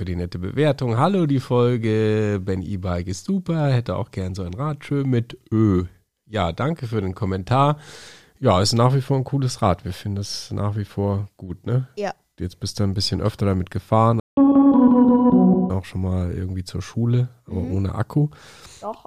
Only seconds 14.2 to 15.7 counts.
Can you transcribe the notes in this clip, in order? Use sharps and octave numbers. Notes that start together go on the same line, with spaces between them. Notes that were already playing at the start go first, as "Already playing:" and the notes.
C#4
C#4
B3
B3
B3
F#3